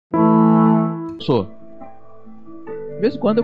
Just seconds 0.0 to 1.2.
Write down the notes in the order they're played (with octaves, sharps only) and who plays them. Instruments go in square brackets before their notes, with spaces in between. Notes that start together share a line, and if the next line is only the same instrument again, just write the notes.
[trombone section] E3 [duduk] A3 [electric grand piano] E4